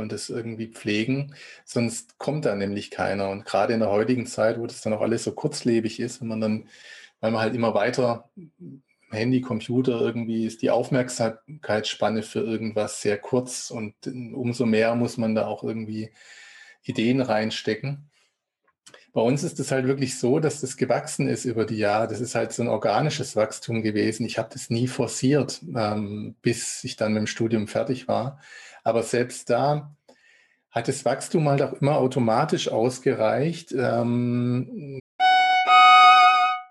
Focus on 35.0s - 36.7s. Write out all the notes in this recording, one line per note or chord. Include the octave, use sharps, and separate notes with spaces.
F#5
F#5 D#6